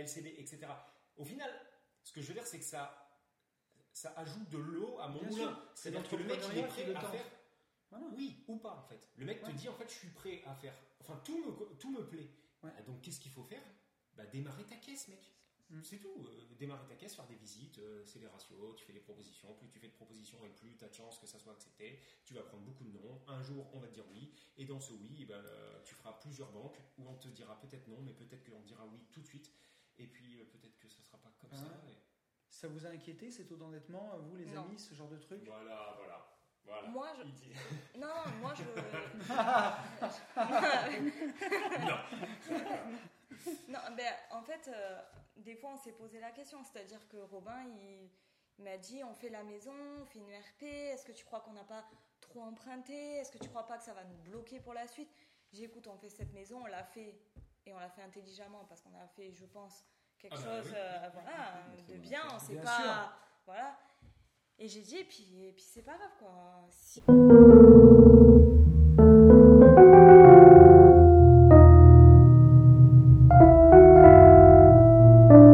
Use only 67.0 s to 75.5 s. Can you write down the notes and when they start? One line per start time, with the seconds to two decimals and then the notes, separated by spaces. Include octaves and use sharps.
67.08 D#3 B3 B4
67.30 A#3 A#4
67.41 D2
67.51 A3 A4
67.72 C3
68.04 D2
68.35 D#2
68.67 D#3
68.99 D#3 A3 A4
69.30 D#3 B3 B4
69.61 E3 C4 C5
69.77 F#4 F#5
69.93 E3 G4 G5
70.09 F#4 F#5
70.24 C#3 F4 F5
70.56 F2
70.88 E2
71.20 B2
71.51 E2 D#4 D#5
71.83 B2
72.15 D#3
72.46 C3
72.77 C3
73.09 D2
73.31 F5
73.40 G1 E4 E5
73.72 D#3 F#4 F#5
73.96 F5
74.04 F#2 E4 E5
74.36 G1
74.67 A#2
74.99 A#2
75.30 D4 D5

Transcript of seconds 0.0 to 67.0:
LCD, etc. Au final, ce que je veux dire, c'est que ça, ça ajoute de l'eau à mon moulin. C'est-à-dire que le mec, il est prêt à faire Voilà. oui ou pas, en fait. Le mec te dit, en fait, je suis prêt à faire. Enfin, tout me, tout me plaît. Ouais. Ah, Donc, qu'est-ce qu'il faut faire? Bah, Démarrer ta caisse, mec. Mm. C'est tout. Euh, démarrer ta caisse, faire des visites, euh, c'est les ratios, tu fais des propositions. Plus tu fais de propositions et plus tu as de chances que ça soit accepté. Tu vas prendre beaucoup de noms. Un jour, on va te dire oui. Et dans ce oui, eh ben, euh, tu feras plusieurs banques où on te dira peut-être non, mais peut-être qu'on te dira oui tout de suite. Et puis, euh, peut-être que ça sera pas comme Ah. ça. et- Ça vous a inquiété, ces taux d'endettement, vous, les Non. amis, ce genre de truc? Voilà, voilà. Voilà. Moi, je- Non, non, moi je. non, ben, en fait, euh, des fois on s'est posé la question, c'est-à-dire que Robin, il, il m'a dit on fait la maison, on fait une RP, est-ce que tu crois qu'on n'a pas trop emprunté? Est-ce que tu crois pas que ça va nous bloquer pour la suite? J'ai dit, écoute, on fait cette maison, on l'a fait, et on l'a fait intelligemment parce qu'on a fait, je pense, quelque Ah bah chose oui. euh, voilà, de bien, on sait Bien pas. sûr. Voilà. Et j'ai dit, et puis, et puis c'est pas grave quoi. Si,